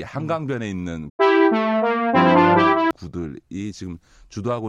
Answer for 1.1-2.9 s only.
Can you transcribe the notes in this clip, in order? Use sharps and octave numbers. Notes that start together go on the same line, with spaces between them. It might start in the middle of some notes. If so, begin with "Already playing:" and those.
E4 G4
A3
A#3
G2 F3 C4 E4
E4
D4 F4
E4 G4
E4